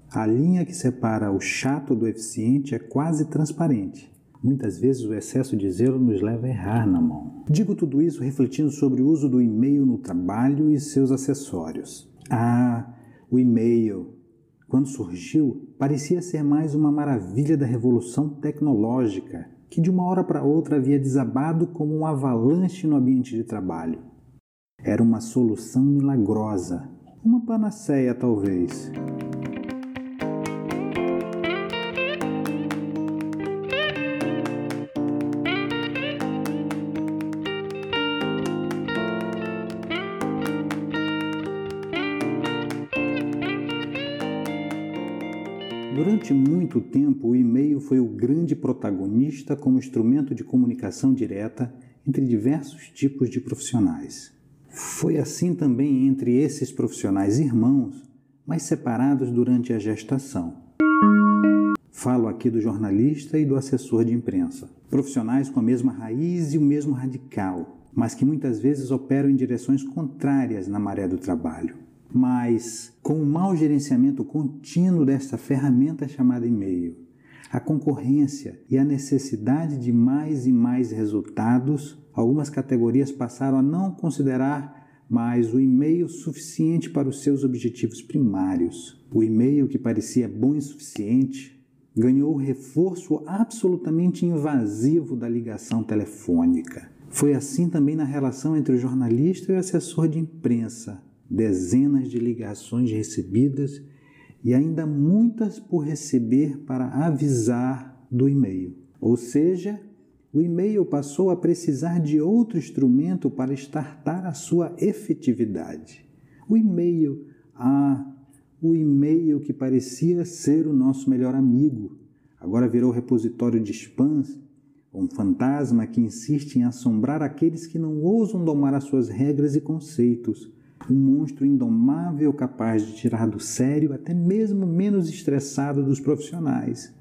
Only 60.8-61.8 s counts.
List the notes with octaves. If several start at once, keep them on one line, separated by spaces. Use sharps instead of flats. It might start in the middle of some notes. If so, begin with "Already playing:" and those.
Already playing: D#4 C#6 F6
G#3
D#4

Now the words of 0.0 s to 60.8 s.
A linha que separa o chato do eficiente é quase transparente. Muitas vezes o excesso de zelo nos leva a errar na mão. Digo tudo isso refletindo sobre o uso do e-mail no trabalho e seus acessórios. Ah, o e-mail, quando surgiu, parecia ser mais uma maravilha da revolução tecnológica que de uma hora para outra havia desabado como um avalanche no ambiente de trabalho. Era uma solução milagrosa, uma panaceia talvez. Durante muito tempo, o e-mail foi o grande protagonista como instrumento de comunicação direta entre diversos tipos de profissionais. Foi assim também entre esses profissionais irmãos, mas separados durante a gestação.